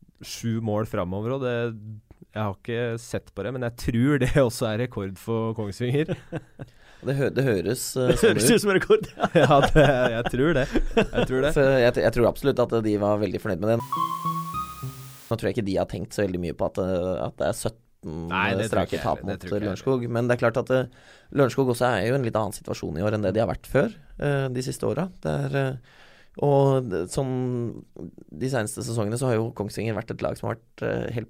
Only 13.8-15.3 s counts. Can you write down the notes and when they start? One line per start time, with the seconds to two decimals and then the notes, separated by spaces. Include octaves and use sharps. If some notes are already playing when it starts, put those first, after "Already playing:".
Already playing: C3 B5
13.92 C#6
13.96 E3 C6
14.25 E3 C#6
14.53 C2 D#6
14.83 C3